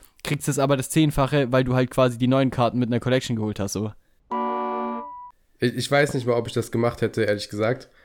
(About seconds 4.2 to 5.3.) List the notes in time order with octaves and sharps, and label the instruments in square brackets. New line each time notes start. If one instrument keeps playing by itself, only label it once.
[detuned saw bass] A#3 [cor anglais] D4 [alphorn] F#4 [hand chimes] B5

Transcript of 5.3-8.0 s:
Ich, ich weiß nicht mal, ob ich das gemacht hätte, ehrlich gesagt,